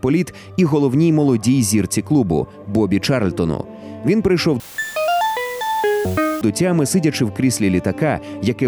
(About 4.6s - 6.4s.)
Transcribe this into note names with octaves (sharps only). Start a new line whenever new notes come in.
A6
D#5
F5
A5
B4
A5
G#4
F#2
D#4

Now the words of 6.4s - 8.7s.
до тями, сидячи в кріслі літака, яке